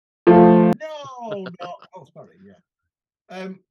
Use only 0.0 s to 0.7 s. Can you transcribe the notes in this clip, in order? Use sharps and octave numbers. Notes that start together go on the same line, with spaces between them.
F3 A3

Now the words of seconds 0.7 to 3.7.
No, no. Oh, sorry. Yeah. Um.